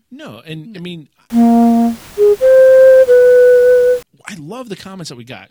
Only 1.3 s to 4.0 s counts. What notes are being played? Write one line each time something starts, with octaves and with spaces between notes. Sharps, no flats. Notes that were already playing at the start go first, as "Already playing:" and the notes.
A#3
G#4
C5
B4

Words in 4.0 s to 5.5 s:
I love the comments that we got.